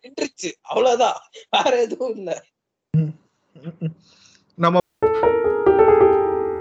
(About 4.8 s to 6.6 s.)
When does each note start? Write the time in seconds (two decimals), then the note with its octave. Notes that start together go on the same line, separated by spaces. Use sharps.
5.02 A4
5.23 A#4
5.44 G#4
5.66 G4
5.79 A4
5.88 G#4
6.00 G4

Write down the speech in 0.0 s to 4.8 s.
நின்றுச்சு. அவ்வளவுதான். வேற எதுவும் இல்ல. நம்ம